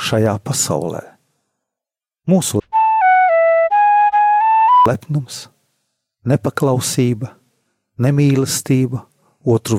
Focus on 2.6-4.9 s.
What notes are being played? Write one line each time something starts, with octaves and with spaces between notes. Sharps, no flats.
A5
F#5
E5
G#5
G#5
A5
B5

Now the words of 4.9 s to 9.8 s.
lepnums, nepaklausība, nemīlestība otru